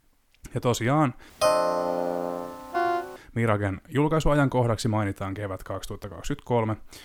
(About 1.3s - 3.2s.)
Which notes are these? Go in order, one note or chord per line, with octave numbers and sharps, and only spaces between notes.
F2 C4 D4 D#5
F4 F#4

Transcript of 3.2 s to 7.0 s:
Miragen julkaisuajankohdaksi mainitaan kevät 2023,